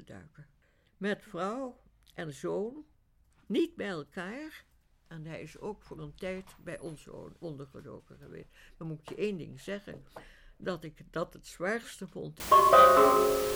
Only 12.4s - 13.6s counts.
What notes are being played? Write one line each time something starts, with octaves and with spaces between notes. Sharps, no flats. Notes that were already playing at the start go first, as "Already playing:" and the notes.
F#4 G4 D#5 C#6
F#4 C5 C#5 E5 G5 D#6
C#4 F#4 G#4 A#5 E6